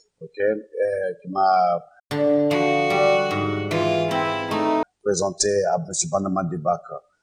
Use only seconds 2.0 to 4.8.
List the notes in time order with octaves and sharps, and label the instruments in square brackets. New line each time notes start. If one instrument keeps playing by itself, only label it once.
[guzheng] D3
[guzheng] F3 [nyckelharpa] F#4
[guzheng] G3
G#2
[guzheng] E3 [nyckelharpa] F4
[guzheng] C4 [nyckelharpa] E4
[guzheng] A3 [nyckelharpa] D#4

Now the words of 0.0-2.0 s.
OK? Euh, qui m'a